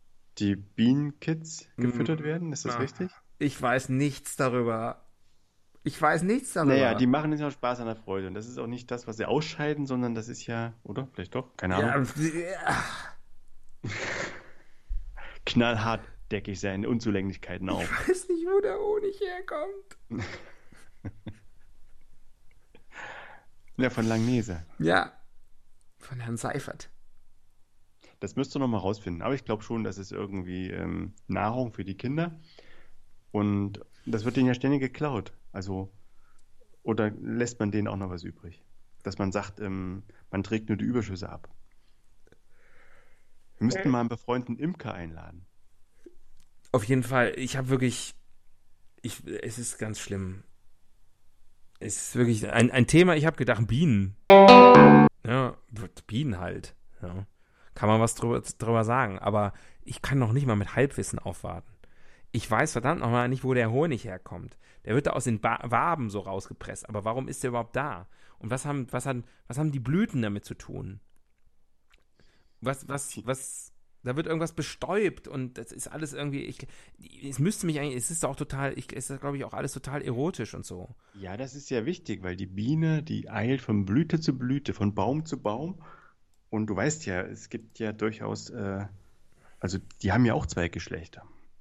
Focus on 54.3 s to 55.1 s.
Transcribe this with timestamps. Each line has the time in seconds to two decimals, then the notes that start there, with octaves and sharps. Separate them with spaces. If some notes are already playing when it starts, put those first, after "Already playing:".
Already playing: G3
54.48 B3
54.75 D2